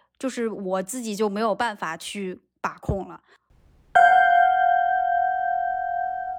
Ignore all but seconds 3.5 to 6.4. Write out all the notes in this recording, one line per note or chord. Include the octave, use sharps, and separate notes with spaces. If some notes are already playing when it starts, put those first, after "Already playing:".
F5 F#5 G6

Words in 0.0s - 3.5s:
就是我自己就没有办法去把控了，